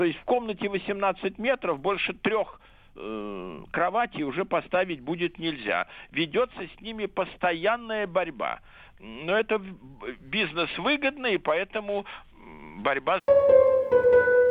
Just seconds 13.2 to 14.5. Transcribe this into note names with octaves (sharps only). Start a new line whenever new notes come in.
C#5
C5
B4
B4